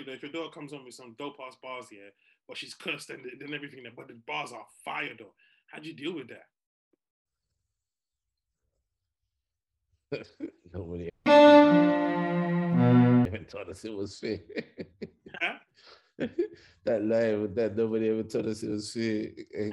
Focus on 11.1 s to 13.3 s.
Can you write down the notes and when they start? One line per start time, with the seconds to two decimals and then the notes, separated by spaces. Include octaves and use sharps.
11.26 D4
11.65 F3
12.76 B2